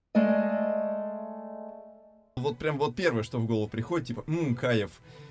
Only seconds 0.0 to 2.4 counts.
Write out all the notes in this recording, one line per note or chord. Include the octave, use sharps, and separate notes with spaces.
G#3 A3 D5 D#5